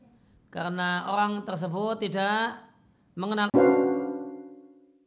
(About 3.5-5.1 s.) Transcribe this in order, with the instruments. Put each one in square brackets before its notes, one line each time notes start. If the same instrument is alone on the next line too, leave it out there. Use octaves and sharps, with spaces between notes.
[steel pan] C#4 D4 F#4 B4 C5 F5